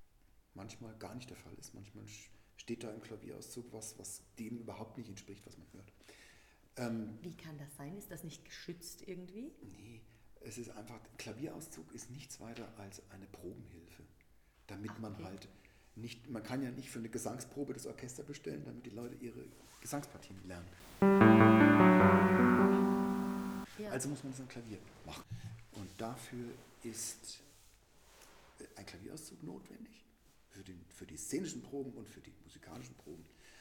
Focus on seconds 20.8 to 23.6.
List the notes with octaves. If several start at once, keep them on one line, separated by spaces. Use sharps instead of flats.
G3
A2
A2
D4
F#3
G2
F#4
B3
G3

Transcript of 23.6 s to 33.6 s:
Ja. Also muss man es am Klavier machen. Und dafür ist ein Klavierauszug notwendig, für, den, für die szenischen Proben und für die musikalischen Proben.